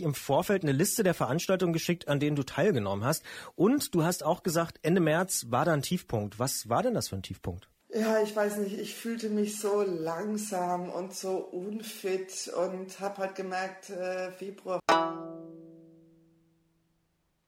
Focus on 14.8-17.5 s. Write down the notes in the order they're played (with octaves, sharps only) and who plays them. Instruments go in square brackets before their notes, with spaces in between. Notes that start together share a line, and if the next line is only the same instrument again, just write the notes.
[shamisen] E3 F#3 E4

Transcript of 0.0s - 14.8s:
im Vorfeld eine Liste der Veranstaltungen geschickt, an denen du teilgenommen hast. Und du hast auch gesagt, Ende März war da ein Tiefpunkt. Was war denn das für ein Tiefpunkt? Ja, ich weiß nicht, ich fühlte mich so langsam und so unfit und habe halt gemerkt, äh, Februar